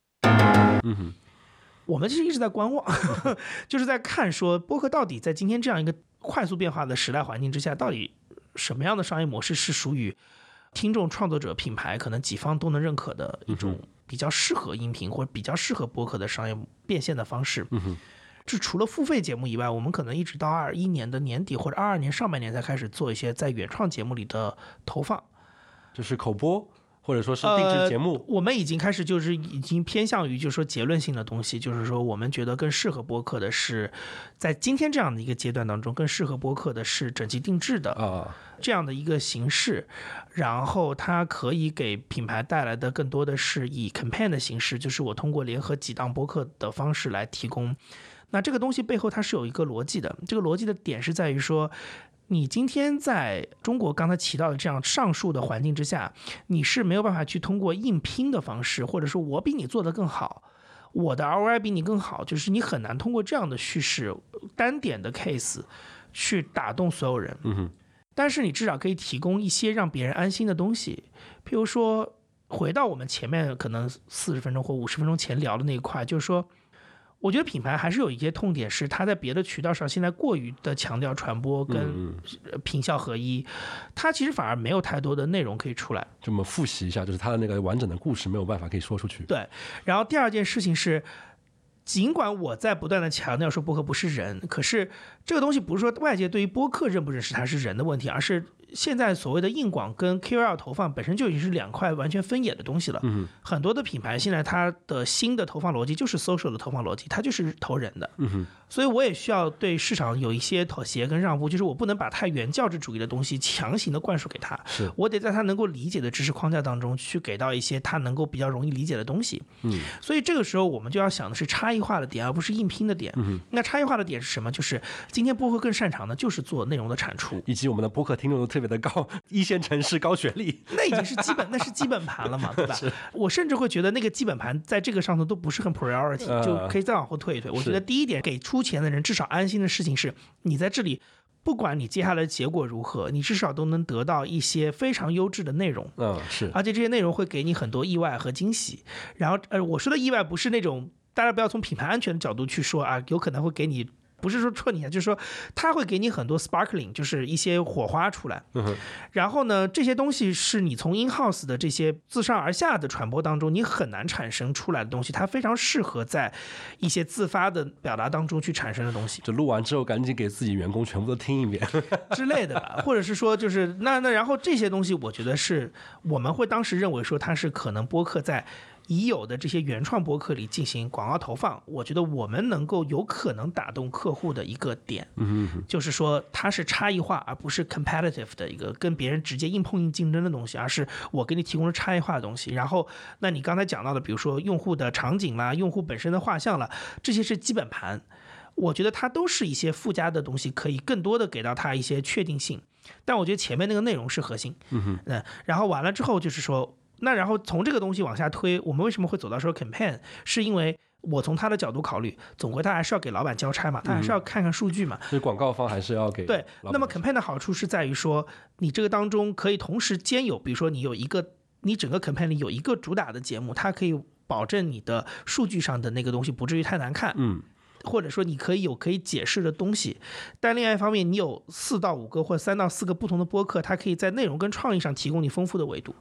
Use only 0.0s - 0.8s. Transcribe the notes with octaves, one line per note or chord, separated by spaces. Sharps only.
A2 B3 D#4 G4 C5 F5
G#2
G#2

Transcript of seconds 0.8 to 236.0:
嗯。我们其实一直在观望，就是在看说播客到底在今天这样一个快速变化的时代环境之下，到底什么样的商业模式是属于听众、创作者、品牌可能几方都能认可的一种比较适合音频或者比较适合播客的商业变现的方式。嗯就除了付费节目以外，我们可能一直到二一年的年底或者二二年上半年才开始做一些在原创节目里的投放，就是口播。或者说是定制节目，我们已经开始就是已经偏向于就是说结论性的东西，就是说我们觉得更适合播客的是，在今天这样的一个阶段当中，更适合播客的是整机定制的啊这样的一个形式，然后它可以给品牌带来的更多的是以 campaign 的形式，就是我通过联合几档播客的方式来提供。那这个东西背后它是有一个逻辑的，这个逻辑的点是在于说。你今天在中国刚才提到的这样上述的环境之下，你是没有办法去通过硬拼的方式，或者说我比你做得更好，我的 ROI 比你更好，就是你很难通过这样的叙事 单点的 case 去打动所有人。嗯哼。但是你至少可以提供一些让别人安心的东西，譬如说回到我们前面可能四十分钟或五十分钟前聊的那一块，就是说。我觉得品牌还是有一些痛点，是它在别的渠道上现在过于的强调传播跟品效合一，它其实反而没有太多的内容可以出来。这么复习一下，就是它的那个完整的故事没有办法可以说出去。对，然后第二件事情是。尽管我在不断的强调说播客不是人，可是 这个东西不是说外界对于播客认不认识它是人的问题，而是现在所谓的硬广跟 KOL 投放本身就已经是两块完全分野的东西了。嗯，很多的品牌现在它的新的投放逻辑就是 social 的投放逻辑，它就是投人的。嗯，所以我也需要对市场有一些妥协跟让步，就是我不能把太原教旨主义的东西强行的灌输给他，是我得在他能够理解的知识框架当中去给到一些他能够比较容易理解的东西。嗯，所以这个时候我们就要想的是差异化的点，而不是硬拼的点。嗯，那差异化的点是什么？就是今天播客更擅长的就是做内容的产出，以及我们的播客听众都特别的高， 一线城市高学历，那已经是基本，那是基本盘了嘛，对吧？我甚至会觉得那个基本盘在这个上头都不是很 priority，就可以再往后退一退。我觉得第一点，给出钱的人至少安心的事情是，你在这里，不管你接下来的结果如何，你至少都能得到一些非常优质的内容。嗯，是，而且这些内容会给你很多意外和惊喜。然后，呃，我说的意外不是那种大家不要从品牌安全的角度去说啊，有可能会给你。不是说戳你啊，就是说 它会给你很多 sparkling，就是一些火花出来。嗯哼 然后呢，这些东西是你从 in house 的这些自上而下的传播当中，你很难产生出来的东西，它非常适合在 一些自发的表达当中去产生的东西就录完之后赶紧给自己员工全部都听一遍。之类的吧，或者是说就是那那然后这些东西，我觉得是我们会当时认为说它是可能播客在。已有的这些原创博客里进行广告投放，我觉得我们能够有可能打动客户的一个点，嗯就是说它是差异化，而不是 competitive 的一个跟别人直接硬碰硬竞争的东西，而是我给你提供了差异化的东西。然后，那你刚才讲到的，比如说用户的场景啦、用户本身的画像啦，这些是基本盘。我觉得它都是一些附加的东西，可以更多的给到它一些确定性。但我觉得前面那个内容是核心，嗯哼，嗯，然后完了之后就是说，那然后从这个东西往下推，我们为什么会走到说 campaign？是因为我从他的角度考虑，总归他还是要给老板交差嘛，他还是要看看数据嘛。所以广告方还是要给对，那么 campaign 的好处是在于说，你这个当中可以同时兼有，比如说你有一个，你整个 campaign 里有一个主打的节目，它可以保证你的数据上的那个东西不至于太难看，嗯 或者说你可以有可以解释的东西。但另外一方面，你有四到五个或三到四个不同的播客，它可以在内容跟创意上提供你丰富的维度。